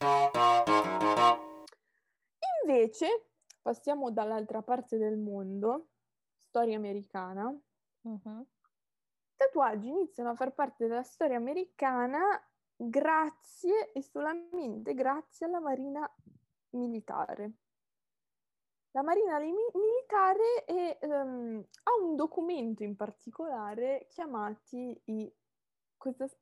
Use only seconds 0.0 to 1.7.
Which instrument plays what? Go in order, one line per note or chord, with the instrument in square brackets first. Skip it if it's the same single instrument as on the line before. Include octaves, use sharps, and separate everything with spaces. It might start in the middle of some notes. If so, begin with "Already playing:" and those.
[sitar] C#3
A#2
G#2
F#2
G#2
A#2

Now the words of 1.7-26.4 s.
Invece, passiamo dall'altra parte del mondo, storia americana. I tatuaggi iniziano a far parte della storia americana grazie e solamente grazie alla Marina militare. La Marina li- militare è, ehm, ha un documento in particolare chiamati i... questa-